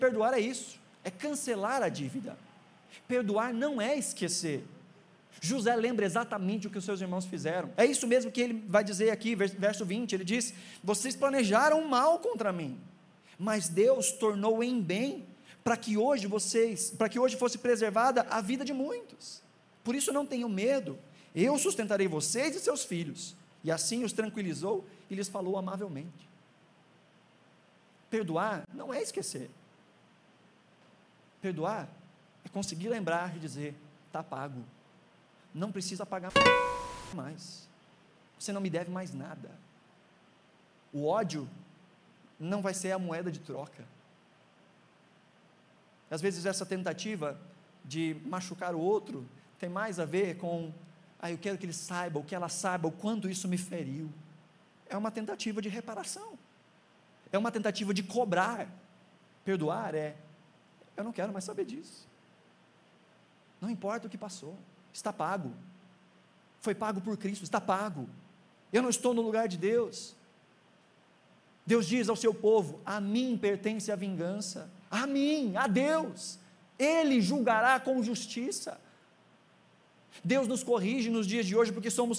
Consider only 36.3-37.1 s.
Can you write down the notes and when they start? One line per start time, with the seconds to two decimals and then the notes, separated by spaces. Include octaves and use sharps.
36.36 C#5
36.41 A#5
36.45 B4